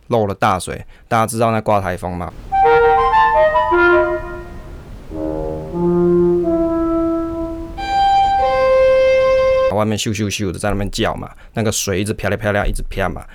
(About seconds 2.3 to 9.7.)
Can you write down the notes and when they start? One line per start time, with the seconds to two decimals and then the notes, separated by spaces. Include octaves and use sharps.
2.52 G5
2.64 A#4
2.83 G5
2.97 C6
3.11 A5
3.34 D#5
3.54 B5
3.71 F4
3.92 D#5
5.10 D#2
5.73 F3
6.43 E4
7.79 G5
8.40 C5